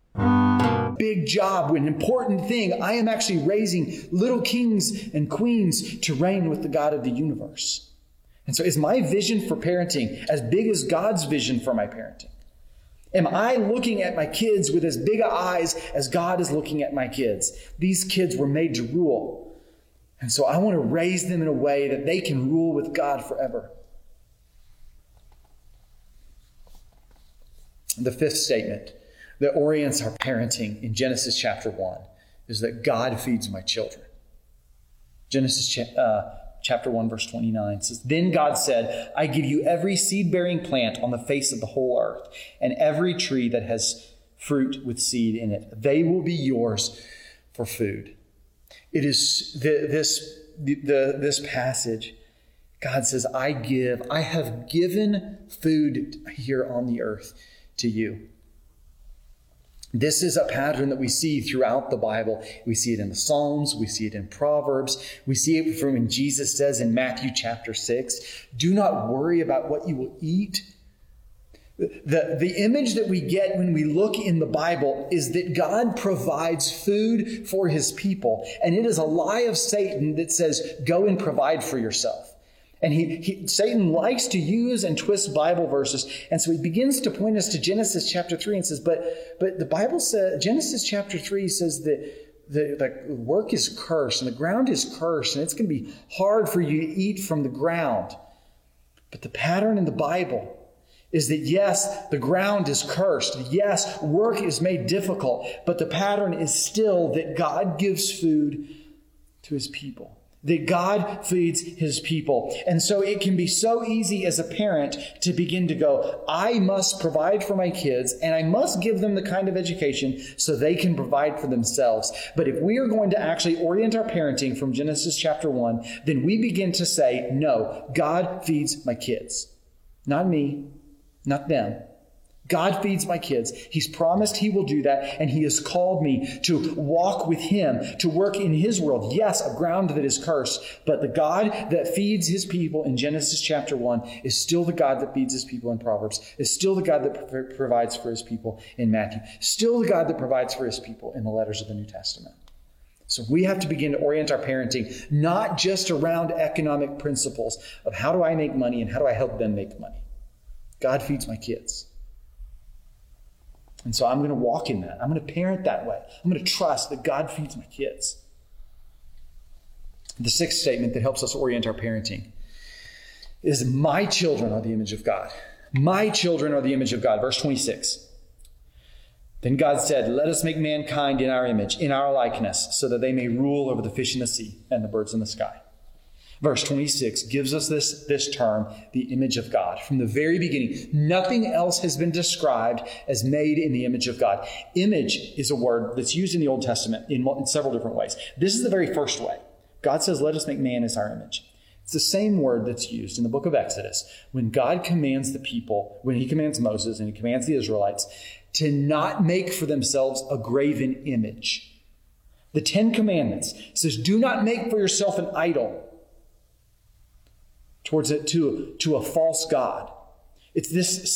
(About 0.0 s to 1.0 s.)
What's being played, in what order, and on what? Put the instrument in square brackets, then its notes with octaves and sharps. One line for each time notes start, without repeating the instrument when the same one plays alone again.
[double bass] G2 B3
[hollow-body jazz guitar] B2 A#3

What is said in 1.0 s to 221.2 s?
big job, an important thing. I am actually raising little kings and queens to reign with the God of the universe. And so, is my vision for parenting as big as God's vision for my parenting? Am I looking at my kids with as big eyes as God is looking at my kids? These kids were made to rule. And so I want to raise them in a way that they can rule with God forever. The fifth statement that orients our parenting in Genesis chapter 1 is that God feeds my children. Genesis cha- uh, chapter 1, verse 29 says, Then God said, I give you every seed bearing plant on the face of the whole earth, and every tree that has fruit with seed in it. They will be yours for food. It is the, this, the, the, this passage. God says, I give, I have given food here on the earth to you. This is a pattern that we see throughout the Bible. We see it in the Psalms. We see it in Proverbs. We see it from when Jesus says in Matthew chapter 6, do not worry about what you will eat. The, the image that we get when we look in the Bible is that God provides food for his people. And it is a lie of Satan that says, go and provide for yourself. And he, he, Satan likes to use and twist Bible verses. And so he begins to point us to Genesis chapter 3 and says, but, but the Bible says, Genesis chapter 3 says that the, the work is cursed and the ground is cursed and it's going to be hard for you to eat from the ground. But the pattern in the Bible is that yes, the ground is cursed. Yes, work is made difficult, but the pattern is still that God gives food to his people that God feeds his people. And so it can be so easy as a parent to begin to go, I must provide for my kids and I must give them the kind of education so they can provide for themselves. But if we are going to actually orient our parenting from Genesis chapter 1, then we begin to say, no, God feeds my kids. Not me, not them. God feeds my kids. He's promised He will do that, and He has called me to walk with Him, to work in His world. Yes, a ground that is cursed, but the God that feeds His people in Genesis chapter 1 is still the God that feeds His people in Proverbs, is still the God that pro- provides for His people in Matthew, still the God that provides for His people in the letters of the New Testament. So we have to begin to orient our parenting not just around economic principles of how do I make money and how do I help them make money. God feeds my kids. And so I'm going to walk in that. I'm going to parent that way. I'm going to trust that God feeds my kids. The sixth statement that helps us orient our parenting is My children are the image of God. My children are the image of God. Verse 26. Then God said, Let us make mankind in our image, in our likeness, so that they may rule over the fish in the sea and the birds in the sky. Verse 26 gives us this, this term, the image of God. From the very beginning, nothing else has been described as made in the image of God. Image is a word that's used in the Old Testament in, in several different ways. This is the very first way. God says, Let us make man as our image. It's the same word that's used in the book of Exodus when God commands the people, when he commands Moses and he commands the Israelites to not make for themselves a graven image. The Ten Commandments says, Do not make for yourself an idol towards it to, to a false God. It's this